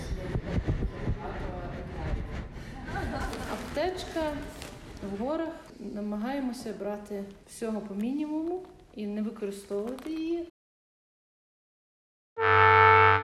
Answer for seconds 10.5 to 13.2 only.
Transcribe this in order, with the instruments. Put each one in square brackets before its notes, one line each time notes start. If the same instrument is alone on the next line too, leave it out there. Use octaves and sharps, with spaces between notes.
[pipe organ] G2 [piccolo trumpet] A4